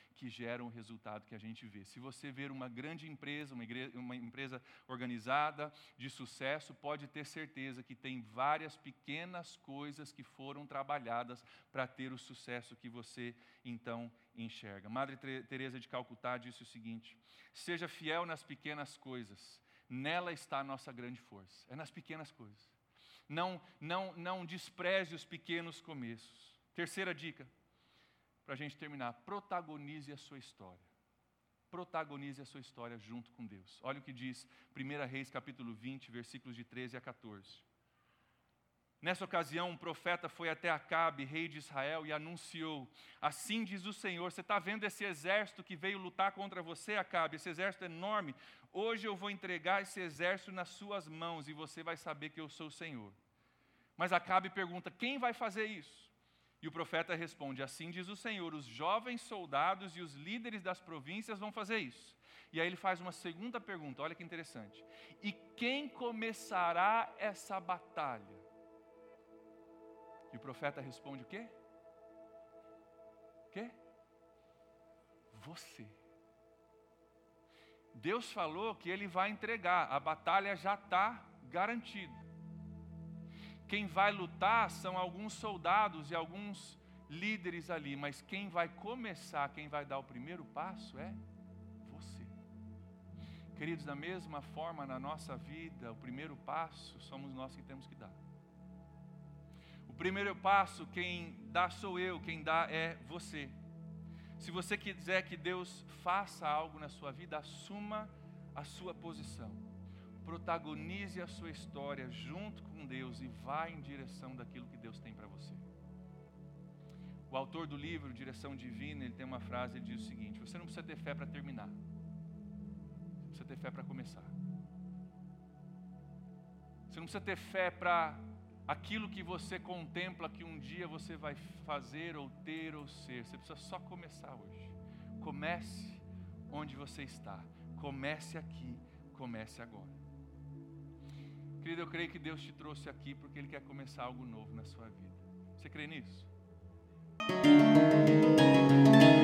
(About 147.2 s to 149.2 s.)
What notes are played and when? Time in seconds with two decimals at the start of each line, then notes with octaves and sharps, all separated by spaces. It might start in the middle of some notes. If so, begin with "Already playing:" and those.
Already playing: A3 D#5
147.29 F#3
147.44 D3 F5 G5
147.59 A3
147.75 D#3
147.91 G#3
148.07 D#3
148.22 B3
148.38 C#3 G#5 A#5
148.54 F#3
148.69 C#3
148.85 A3
148.93 A5
149.00 D#3 G#5 A#5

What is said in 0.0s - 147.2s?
que geram o resultado que a gente vê. Se você ver uma grande empresa, uma, igreja, uma empresa organizada, de sucesso, pode ter certeza que tem várias pequenas coisas que foram trabalhadas para ter o sucesso que você então enxerga. Madre Teresa de Calcutá disse o seguinte: Seja fiel nas pequenas coisas. Nela está a nossa grande força. É nas pequenas coisas não, não, não despreze os pequenos começos. Terceira dica, para a gente terminar: protagonize a sua história. Protagonize a sua história junto com Deus. Olha o que diz 1 Reis capítulo 20, versículos de 13 a 14. Nessa ocasião, um profeta foi até Acabe, rei de Israel, e anunciou: Assim diz o Senhor: Você está vendo esse exército que veio lutar contra você, Acabe? Esse exército enorme. Hoje eu vou entregar esse exército nas suas mãos e você vai saber que eu sou o Senhor. Mas Acabe pergunta: Quem vai fazer isso? E o profeta responde: Assim diz o Senhor: Os jovens soldados e os líderes das províncias vão fazer isso. E aí ele faz uma segunda pergunta, olha que interessante. E quem começará essa batalha? E o profeta responde o quê? O quê? Você. Deus falou que ele vai entregar, a batalha já está garantida. Quem vai lutar são alguns soldados e alguns líderes ali, mas quem vai começar, quem vai dar o primeiro passo é você. Queridos, da mesma forma na nossa vida, o primeiro passo somos nós que temos que dar primeiro passo, quem dá sou eu, quem dá é você. Se você quiser que Deus faça algo na sua vida, assuma a sua posição. Protagonize a sua história junto com Deus e vá em direção daquilo que Deus tem para você. O autor do livro Direção Divina, ele tem uma frase, ele diz o seguinte: você não precisa ter fé para terminar. Você precisa ter fé para começar. Você não precisa ter fé para aquilo que você contempla que um dia você vai fazer ou ter ou ser. Você precisa só começar hoje. Comece onde você está. Comece aqui, comece agora. Querido, eu creio que Deus te trouxe aqui porque Ele quer começar algo novo na sua vida. Você crê nisso?